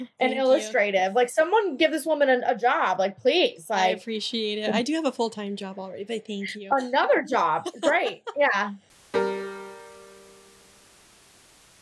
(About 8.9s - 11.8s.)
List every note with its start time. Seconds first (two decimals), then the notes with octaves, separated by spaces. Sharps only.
9.14 G3 A#4